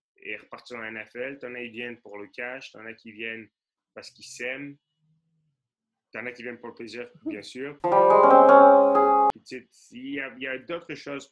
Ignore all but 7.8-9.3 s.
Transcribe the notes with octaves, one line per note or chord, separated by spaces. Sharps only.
F3
G3
G#3
C#4
C4
C#4
G#4